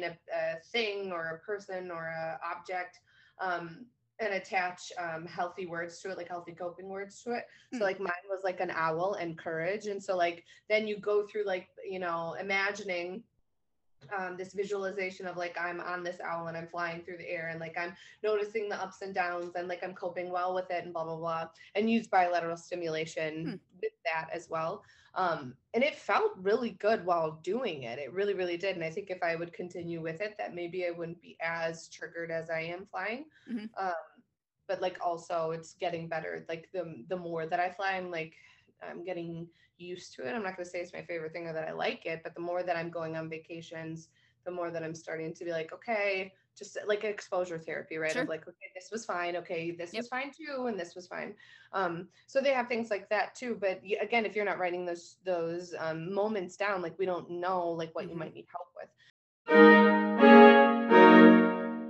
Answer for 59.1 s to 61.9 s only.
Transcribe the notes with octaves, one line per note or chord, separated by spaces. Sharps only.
G#3 D#4 A#4
A#3 C#4 G#4 C#5
F#3 A#3 D#4 A#4 C#5